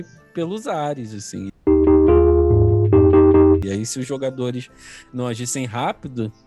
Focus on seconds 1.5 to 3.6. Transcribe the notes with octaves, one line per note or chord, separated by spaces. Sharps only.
D#2 D#4 G4
D#2 D#4 G4
D#2 F4 G#4
D#2
G#2
G#2
F2 D#4 G4
F2 D#4 G4
F2 D#4 G4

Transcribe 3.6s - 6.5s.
E aí, se os jogadores não agissem rápido,